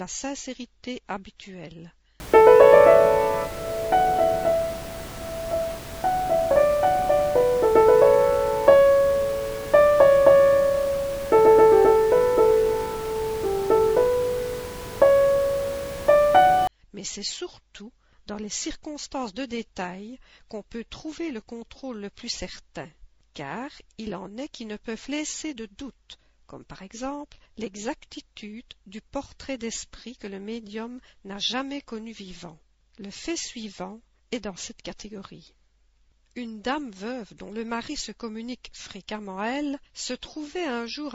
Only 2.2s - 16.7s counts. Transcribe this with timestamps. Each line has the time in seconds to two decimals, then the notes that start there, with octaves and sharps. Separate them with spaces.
2.34 A4
2.47 B4
2.60 C#5
2.73 D5
2.86 E5
3.92 F#5
4.19 E5
4.45 E5
5.51 E5
6.04 F#5
6.30 E5
6.51 C#5
6.56 D5
6.83 F#5
7.09 D5
7.35 B4
7.62 A4
7.75 A4
7.88 B4
8.02 C#5
8.68 C#5
9.74 D5
10.00 C#5
10.26 C#5
11.32 A4
11.45 A4
11.59 A4
11.72 G4
11.85 A4
12.12 B4
12.38 A4
13.43 G4
13.70 A4
13.96 B4
15.02 C#5
16.08 D5
16.35 F#5